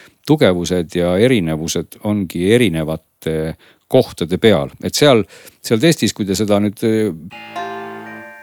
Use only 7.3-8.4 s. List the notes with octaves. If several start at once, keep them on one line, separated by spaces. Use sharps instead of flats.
A2 D5 G#5 C7 F7
F4 G4 A5 G6 A6
D5 G6 A#6 D7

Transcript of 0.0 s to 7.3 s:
tugevused ja erinevused ongi erinevate kohtade peal, et seal, seal testis, kui te seda nüüd äh,